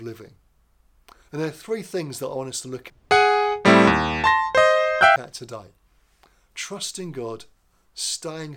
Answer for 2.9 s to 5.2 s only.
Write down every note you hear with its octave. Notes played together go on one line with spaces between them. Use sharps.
G#4 F#5 G#5
A2 G3 A3 C4 E4
D#2
A5 C6 A#6
C5 D#5
E5 F5 G5 E6 F#6 G6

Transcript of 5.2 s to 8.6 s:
at today trusting God, staying